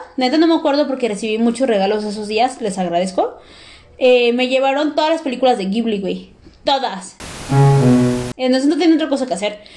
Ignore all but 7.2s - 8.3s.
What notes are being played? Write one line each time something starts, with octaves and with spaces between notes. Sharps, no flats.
C#3
B2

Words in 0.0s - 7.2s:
Neta no me acuerdo porque recibí muchos regalos esos días, les agradezco. Eh, me llevaron todas las películas de Ghibli, güey. Todas.